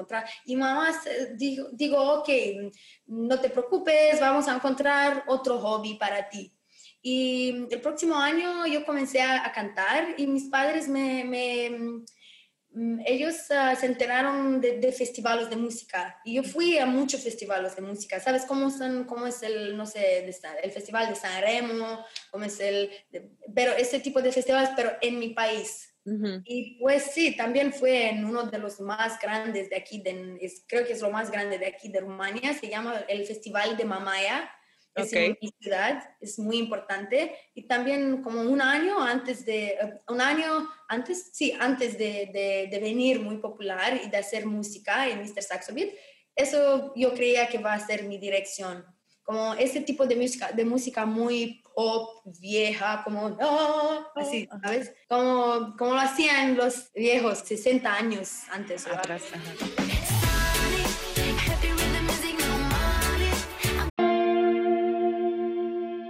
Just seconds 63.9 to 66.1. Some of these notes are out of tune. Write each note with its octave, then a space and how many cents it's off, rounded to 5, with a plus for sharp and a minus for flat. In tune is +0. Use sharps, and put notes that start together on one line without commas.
A#3 -30 F4 +0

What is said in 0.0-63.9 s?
otra. Y mamá dijo, digo, ok, no te preocupes, vamos a encontrar otro hobby para ti. Y el próximo año yo comencé a, a cantar y mis padres me, me ellos ah, se enteraron de, de, festivales de música y yo fui a muchos festivales de música. ¿Sabes cómo, son, cómo es el, no sé, el festival de San Remo? ¿Cómo es el, pero ese tipo de festivales, pero en mi país. Uh -huh. Y pues sí, también fue en uno de los más grandes de aquí, de, es, creo que es lo más grande de aquí de Rumania, se llama el Festival de Mamaya es okay. en mi ciudad, es muy importante. Y también como un año antes de, un año antes, sí, antes de, de, de venir muy popular y de hacer música en Mr. Saxo Beat, eso yo creía que va a ser mi dirección. Como ese tipo de música, de música muy pop, vieja, como, oh, así, ¿sabes? Como, como lo hacían los viejos 60 años antes. Atrás,